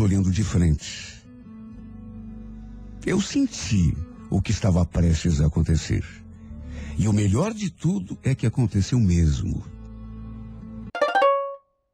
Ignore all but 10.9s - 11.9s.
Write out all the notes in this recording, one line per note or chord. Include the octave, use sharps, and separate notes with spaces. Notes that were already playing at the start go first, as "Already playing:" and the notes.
F5
D5
F5
G5
C#5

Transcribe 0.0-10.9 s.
olhando de frente. Eu senti o que estava prestes a acontecer. E o melhor de tudo é que aconteceu mesmo.